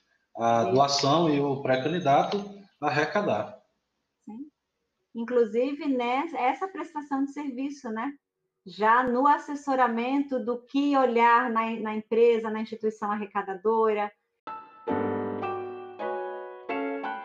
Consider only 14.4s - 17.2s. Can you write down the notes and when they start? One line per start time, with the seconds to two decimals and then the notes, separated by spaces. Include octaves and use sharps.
14.47 A5 E6
14.87 G#2 G3 B3 D4 A4 A#4
15.42 F#4 G5 D6 E7
15.99 F#4 B4 C#5 D#5 G#5
16.69 C#4 A4 F5 C7 C#7 E7
17.03 G5 A5 B5 F#6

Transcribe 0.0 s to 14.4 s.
a doação e o pré-candidato arrecadar. Sim. Inclusive, né, essa prestação de serviço, né? Já no assessoramento do que olhar na, na empresa, na instituição arrecadadora,